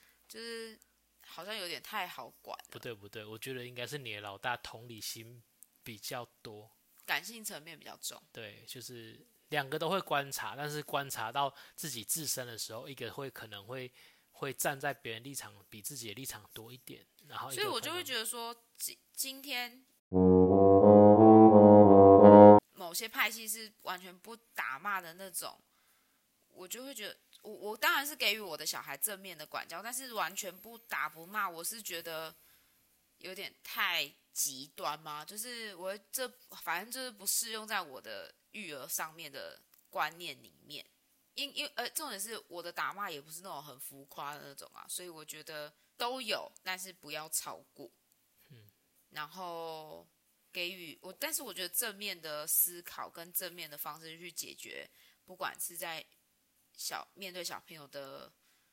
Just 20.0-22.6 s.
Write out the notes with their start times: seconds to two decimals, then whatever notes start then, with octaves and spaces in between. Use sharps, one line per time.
20.13 F#2
20.47 G2
20.81 G#2
21.16 A2
21.49 G#2
21.84 G2
22.18 G#2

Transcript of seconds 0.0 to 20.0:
就是好像有点太好管。不对不对，我觉得应该是你的老大同理心比较多，感性层面比较重。对，就是两个都会观察，但是观察到自己自身的时候，一个会可能会会站在别人立场比自己的立场多一点，然后所以我就会觉得说，今今天